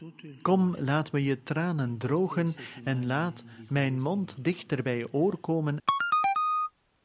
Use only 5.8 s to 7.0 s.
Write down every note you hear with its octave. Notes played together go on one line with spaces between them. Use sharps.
C#6
F6
D#6
G5
D#6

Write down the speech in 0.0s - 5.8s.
kom, laat me je tranen drogen en laat mijn mond dichter bij je oor komen